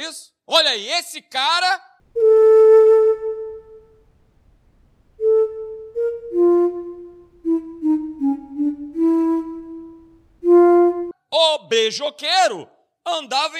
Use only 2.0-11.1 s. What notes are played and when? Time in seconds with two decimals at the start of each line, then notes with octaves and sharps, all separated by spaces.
2.16 A#4
2.21 A4
5.20 A4
5.95 A#4
6.32 F4
7.45 E4
7.82 D#4
8.20 C#4
8.56 D4
8.94 E4
10.43 F4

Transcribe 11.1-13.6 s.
o beijoqueiro, andava